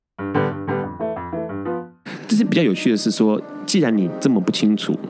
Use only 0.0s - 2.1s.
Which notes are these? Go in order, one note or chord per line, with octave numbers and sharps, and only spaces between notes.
G2
D3 G3 B3 D4
G2
D3 G3 B3 D4
F2
E3 A3
F2
E3 A3
G2
F3 B3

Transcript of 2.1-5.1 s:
就是比较有趣的是说。既然你这么不清楚